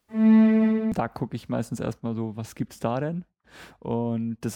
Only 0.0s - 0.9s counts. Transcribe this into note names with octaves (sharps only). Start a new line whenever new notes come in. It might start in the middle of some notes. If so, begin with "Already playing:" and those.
A3